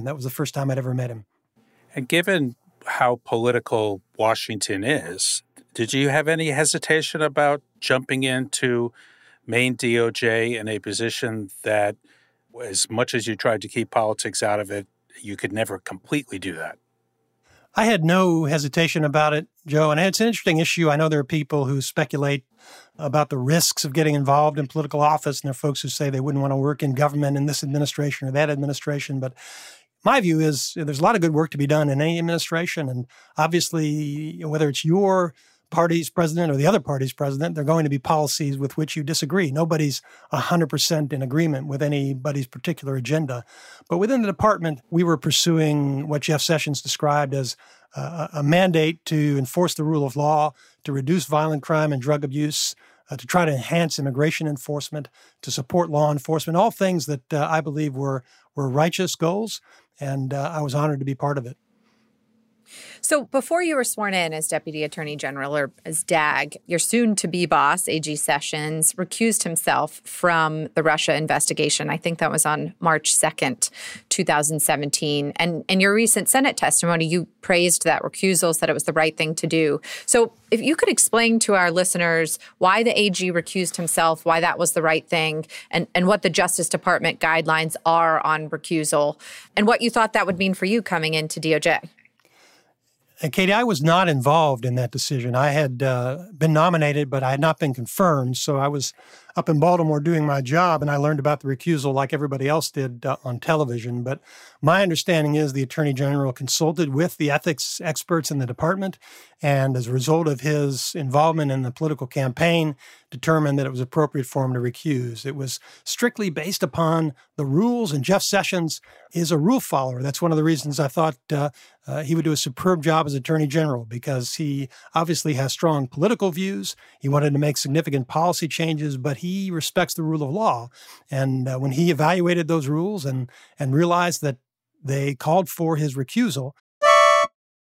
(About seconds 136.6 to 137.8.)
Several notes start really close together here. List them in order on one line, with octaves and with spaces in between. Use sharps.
D5 E5 C#6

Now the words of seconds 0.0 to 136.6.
That was the first time I'd ever met him. And given how political Washington is, did you have any hesitation about jumping into Main DOJ in a position that, as much as you tried to keep politics out of it, you could never completely do that? I had no hesitation about it, Joe. And it's an interesting issue. I know there are people who speculate about the risks of getting involved in political office, and there are folks who say they wouldn't want to work in government in this administration or that administration. But my view is there's a lot of good work to be done in any administration. And obviously, whether it's your party's president or the other party's president, there are going to be policies with which you disagree. Nobody's 100% in agreement with anybody's particular agenda. But within the department, we were pursuing what Jeff Sessions described as a, a mandate to enforce the rule of law, to reduce violent crime and drug abuse, uh, to try to enhance immigration enforcement, to support law enforcement, all things that uh, I believe were, were righteous goals. And uh, I was honored to be part of it. So before you were sworn in as Deputy Attorney General or as DAG, your soon to be boss, AG Sessions, recused himself from the Russia investigation. I think that was on March 2nd, 2017. And in your recent Senate testimony, you praised that recusal, said it was the right thing to do. So if you could explain to our listeners why the AG recused himself, why that was the right thing, and, and what the Justice Department guidelines are on recusal, and what you thought that would mean for you coming into DOJ. And Katie, I was not involved in that decision. I had uh, been nominated, but I had not been confirmed. So I was up in Baltimore doing my job, and I learned about the recusal like everybody else did uh, on television. But my understanding is the Attorney General consulted with the ethics experts in the department, and as a result of his involvement in the political campaign, determined that it was appropriate for him to recuse. It was strictly based upon the rules, and Jeff Sessions is a rule follower. That's one of the reasons I thought uh, uh, he would do a superb job as Attorney General because he obviously has strong political views. He wanted to make significant policy changes, but he respects the rule of law. And uh, when he evaluated those rules and and realized that they called for his recusal,